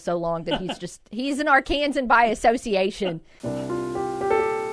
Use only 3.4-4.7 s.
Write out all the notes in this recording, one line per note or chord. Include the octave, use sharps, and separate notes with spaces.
C2 C3 D4
F4
G4
G4
A4
G4